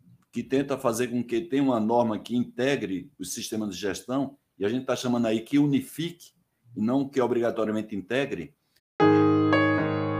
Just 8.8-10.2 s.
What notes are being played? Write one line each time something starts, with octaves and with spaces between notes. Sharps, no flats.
G#2 D#3 G#4
C#5
G#2 D#3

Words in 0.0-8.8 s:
que tenta fazer com que tenha uma norma que integre os sistemas de gestão, e a gente está chamando aí que unifique, e não que obrigatoriamente integre,